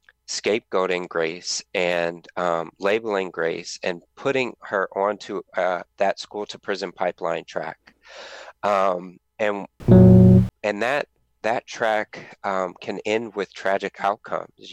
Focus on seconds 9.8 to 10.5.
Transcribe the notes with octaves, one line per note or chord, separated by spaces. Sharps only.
F2 A#2 F#3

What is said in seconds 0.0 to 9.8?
scapegoating Grace and um, labeling Grace and putting her onto uh, that school to prison pipeline track, um, and